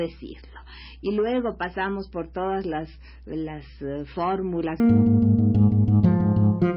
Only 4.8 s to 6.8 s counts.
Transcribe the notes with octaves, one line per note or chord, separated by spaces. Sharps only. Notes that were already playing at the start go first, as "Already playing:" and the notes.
Already playing: A#3
G#2
G#2
G#2
G#2
G#2
G#2
G#2
G#2 F3
G#2
G#2
F3